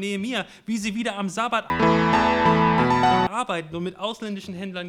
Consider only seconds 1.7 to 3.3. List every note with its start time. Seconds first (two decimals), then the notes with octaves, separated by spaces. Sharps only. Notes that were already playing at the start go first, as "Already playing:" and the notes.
Already playing: E2 B5
1.80 E3 A3
2.13 E2 A5
2.45 E3 A3 B5
2.78 B2 B5
2.90 A5
3.03 F#5
3.11 F#3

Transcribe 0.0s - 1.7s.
Nehemia, wie sie wieder am Sabbat